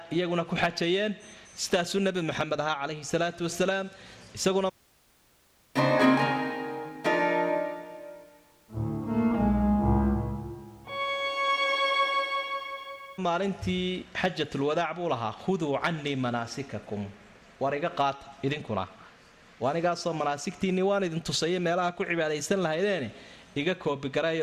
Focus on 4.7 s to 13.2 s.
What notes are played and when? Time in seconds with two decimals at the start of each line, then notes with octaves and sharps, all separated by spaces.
5.75 C#3 B3 D4 D#4 F#4 C5
5.99 A#3 C4 E4 F#4 G#4
6.17 D#3 A#4 G#5
7.04 F3 D4 D#4 F4 A#4
8.70 D2 A2
9.06 A3 A#3
9.36 B1 G#3
9.77 C#2 A2
10.88 C#5 C#6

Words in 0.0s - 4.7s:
iyaguna ku xajayeen. Sidaasuu nebi maxamed ahaa calayhi salaatu wasalaam. Isaguna